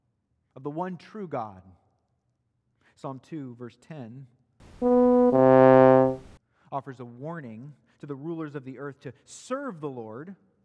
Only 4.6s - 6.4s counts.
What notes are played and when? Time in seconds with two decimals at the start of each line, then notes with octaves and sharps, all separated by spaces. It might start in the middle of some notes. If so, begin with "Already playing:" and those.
4.82 B3
5.32 C3